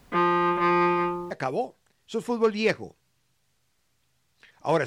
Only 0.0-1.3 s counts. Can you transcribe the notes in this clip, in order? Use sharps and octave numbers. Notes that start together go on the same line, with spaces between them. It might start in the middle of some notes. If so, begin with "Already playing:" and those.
F3
F3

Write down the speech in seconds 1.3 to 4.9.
acabó. Eso es fútbol viejo. Ahora,